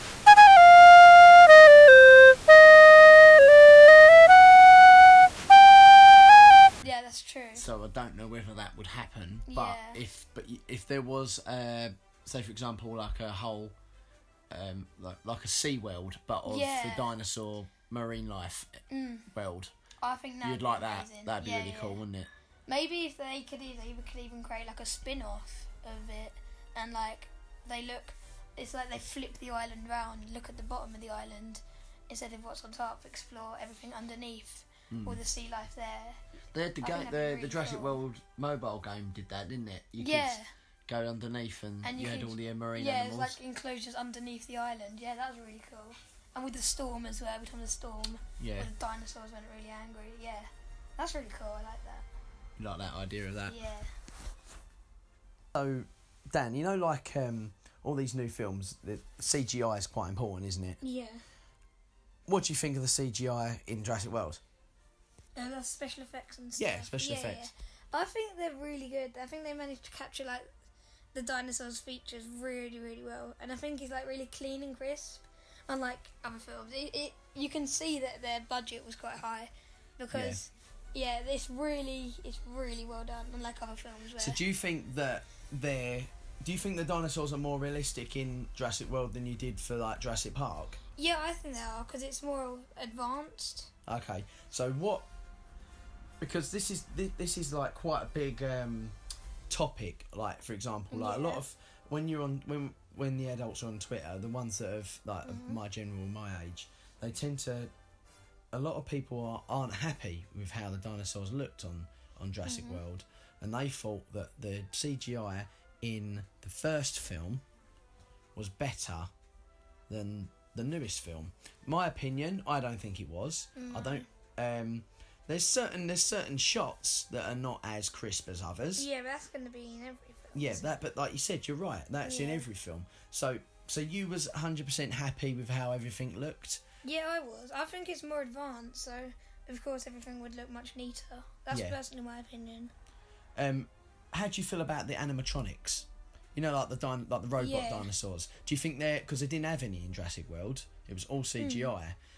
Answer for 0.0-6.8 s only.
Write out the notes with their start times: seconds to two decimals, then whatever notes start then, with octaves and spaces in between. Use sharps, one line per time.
0.27 G#5
0.37 G#5
0.47 G5
0.57 F5
1.48 D#5
1.67 D5
1.88 C5
2.48 D#5
3.39 C#5
3.48 D5
3.88 D#5
4.09 E5
4.28 F#5
5.50 G5
6.29 G#5
6.50 G5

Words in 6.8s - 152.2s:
yeah, that's true. So I don't know whether that would happen. But Yeah. if but if there was, uh, say for example, like a whole, um, like like a sea world, but of Yeah. the dinosaur marine life Mm. world, I think that'd you'd like that. amazing. That'd be Yeah, really yeah. cool, wouldn't it? Maybe if they could either, they could even create like a spin off of it, and like they look it's like they flip the island round, look at the bottom of the island instead of what's on top, explore everything underneath, Mm. all the sea life there. They had the I game, the, that'd the Jurassic cool. World mobile game did that, didn't it? You Yeah. could go underneath and, And you, you had could- all the marine yeah, animals. it's like enclosures underneath the island. Yeah, that was really cool. And with the storm as well, every time the storm, Yeah. the dinosaurs went really angry. Yeah, that's really cool. I like that. You like that idea of that? Yeah. So, Dan, you know, like um, all these new films, the CGI is quite important, isn't it? Yeah. What do you think of the CGI in Jurassic World? Uh, that's special effects and stuff. Yeah, special effects. Yeah. I think they're really good. I think they managed to capture like the dinosaurs' features really, really well, and I think it's like really clean and crisp. Unlike other films, it, it you can see that their budget was quite high because yeah, it's really it's really well done. Unlike other films, where So, do you think that they're. Do you think the dinosaurs are more realistic in Jurassic World than you did for like Jurassic Park? yeah, I think they are because it's more advanced. Okay, so what? Because this is thi- this is like quite a big um, topic. Like for example, like a lot of when you're on when when the adults are on Twitter, the ones that have like Mhm. my general my age, they tend to. A lot of people are, aren't happy with how the dinosaurs looked on on Jurassic Mhm. World, and they thought that the CGI in the first film was better than the newest film. My opinion, I don't think it was. I don't. Um, there's certain there's certain shots that are not as crisp as others. Yeah, but that's going to be in every film. Yeah, that. But like you said, you're right. That's in every film. So so you was 100 percent happy with how everything looked. Yeah, I was. I think it's more advanced, so of course everything would look much neater. That's Yeah. personally my opinion. Um, how do you feel about the animatronics? You know, like the din- like the robot Yeah. dinosaurs. Do you think they're because they didn't have any in Jurassic World? It was all CGI,